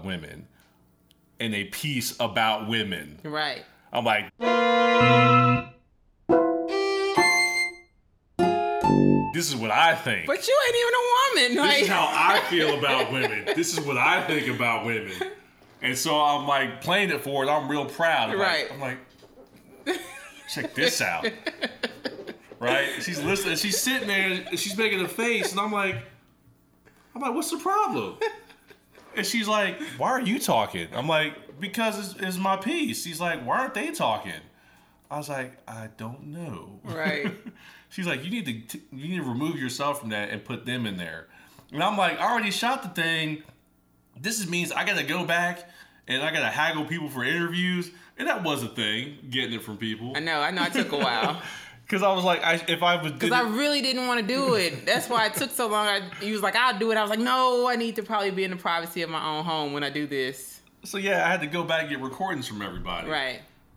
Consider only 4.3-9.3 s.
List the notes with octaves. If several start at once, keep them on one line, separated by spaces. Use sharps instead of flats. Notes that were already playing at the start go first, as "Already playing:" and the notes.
A#3 F4 B4
B2 E6
E4 F4 B4
G4
F4 A5 C#6 C7
F4 G#4
G1 A5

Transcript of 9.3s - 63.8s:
this is what I think. But you ain't even a woman. this is how I feel about women. This is what I think about women. And so I'm like playing it for it. I'm real proud. I'm Right. Like, I'm like, check this out. right? She's listening. She's sitting there. She's making a face, and I'm like, I'm like, what's the problem? And she's like, why are you talking? I'm like, because it's, it's my piece. She's like, why aren't they talking? I was like, I don't know. Right. She's like, you need to t- you need to remove yourself from that and put them in there. And I'm like, I already shot the thing. This means I gotta go back and I gotta haggle people for interviews. And that was a thing, getting it from people. I know. I know. It took a while Because I was like, I, if I was, because I really didn't want to do it. That's why it took so long. I, he was like, "I'll do it." I was like, "No, I need to probably be in the privacy of my own home when I do this." so yeah, I had to go back and get recordings from everybody. Right.